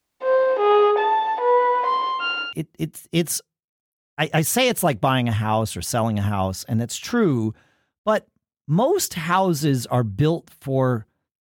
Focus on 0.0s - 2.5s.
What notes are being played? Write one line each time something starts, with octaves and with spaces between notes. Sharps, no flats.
C5
G#4
A5
B4
C6
F6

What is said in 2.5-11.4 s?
It, it's it's I, I say it's like buying a house or selling a house, and that's true, but most houses are built for